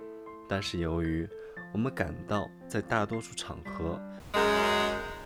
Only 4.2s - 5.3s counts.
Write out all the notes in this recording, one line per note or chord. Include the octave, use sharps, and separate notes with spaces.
F#2 G#3